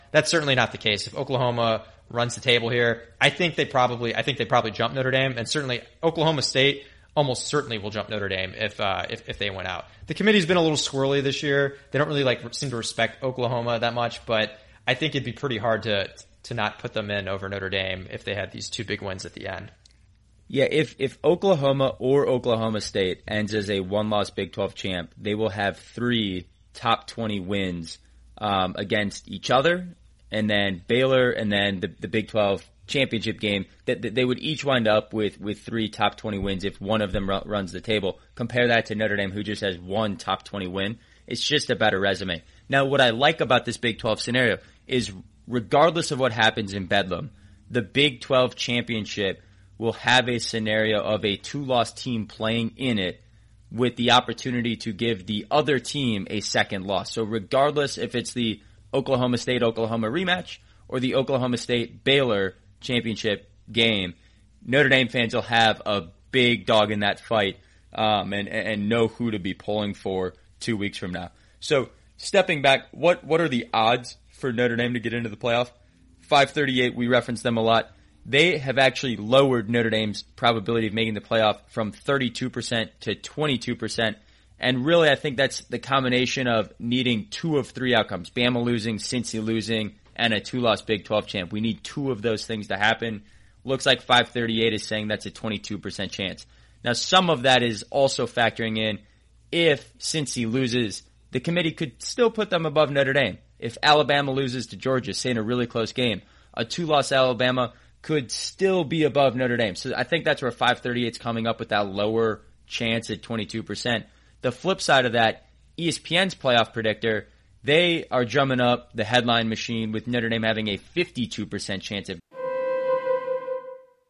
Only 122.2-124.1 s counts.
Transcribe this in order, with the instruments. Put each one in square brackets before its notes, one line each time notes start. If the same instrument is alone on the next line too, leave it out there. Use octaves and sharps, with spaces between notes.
[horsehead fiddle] B4 C5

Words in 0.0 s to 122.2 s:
That's certainly not the case. If Oklahoma runs the table here, I think they probably, I think they probably jump Notre Dame and certainly Oklahoma State almost certainly will jump Notre Dame if, uh, if, if they went out. The committee's been a little squirrely this year. They don't really like seem to respect Oklahoma that much, but I think it'd be pretty hard to, to not put them in over Notre Dame if they had these two big wins at the end. Yeah, if if Oklahoma or Oklahoma State ends as a one loss Big Twelve champ, they will have three top twenty wins um, against each other, and then Baylor, and then the the Big Twelve championship game. That they would each wind up with with three top twenty wins if one of them ru- runs the table. Compare that to Notre Dame, who just has one top twenty win. It's just a better resume. Now, what I like about this Big Twelve scenario is, regardless of what happens in Bedlam, the Big Twelve championship will have a scenario of a two loss team playing in it with the opportunity to give the other team a second loss. So regardless if it's the Oklahoma State Oklahoma rematch or the Oklahoma State Baylor championship game, Notre Dame fans will have a big dog in that fight um, and and know who to be pulling for two weeks from now. So stepping back, what what are the odds for Notre Dame to get into the playoff? 538, we reference them a lot. They have actually lowered Notre Dame's probability of making the playoff from 32% to 22%. And really, I think that's the combination of needing two of three outcomes. Bama losing, Cincy losing, and a two-loss Big 12 champ. We need two of those things to happen. Looks like 538 is saying that's a 22% chance. Now, some of that is also factoring in if Cincy loses, the committee could still put them above Notre Dame. If Alabama loses to Georgia, say in a really close game, a two-loss Alabama could still be above Notre Dame. So I think that's where 538 is coming up with that lower chance at 22%. The flip side of that, ESPN's playoff predictor, they are drumming up the headline machine with Notre Dame having a 52% chance of